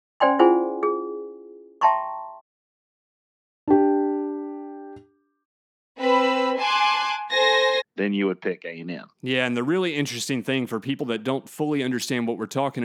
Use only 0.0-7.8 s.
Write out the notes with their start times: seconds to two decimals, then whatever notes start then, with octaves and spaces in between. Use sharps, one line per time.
0.20 C#4 C5 D5 G5 G#5 C6
0.39 E4 F4 G#4 C5 F#5 G#5
0.83 G#4
1.81 E5 G5 A5 A#5 C6 C#6
3.68 D4 G4
5.98 C4 B4 B5 E6
6.58 G#5 A5 C6 D6 F#6
7.31 A4 C5 G#5 C6 A#6